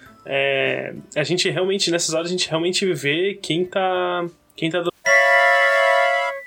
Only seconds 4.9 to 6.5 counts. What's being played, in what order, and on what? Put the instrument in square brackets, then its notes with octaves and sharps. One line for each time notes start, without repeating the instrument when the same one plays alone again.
[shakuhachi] C#5 [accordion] E5 F5 B5 [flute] A6 [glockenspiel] B6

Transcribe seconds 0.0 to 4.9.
é, a gente realmente, nessas horas, a gente realmente vê quem tá, quem tá do